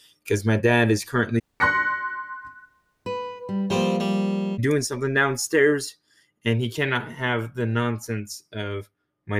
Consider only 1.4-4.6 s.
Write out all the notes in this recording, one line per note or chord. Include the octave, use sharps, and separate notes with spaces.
C6 F#6 A#6 C#7
B4
G3
F3 G3 A#3 C4
G3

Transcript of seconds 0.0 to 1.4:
because my dad is currently